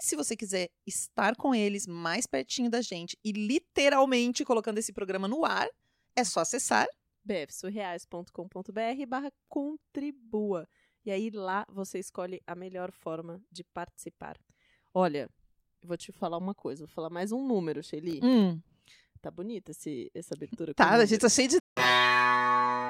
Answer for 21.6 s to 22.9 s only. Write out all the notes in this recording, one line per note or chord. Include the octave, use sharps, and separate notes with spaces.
B2 B3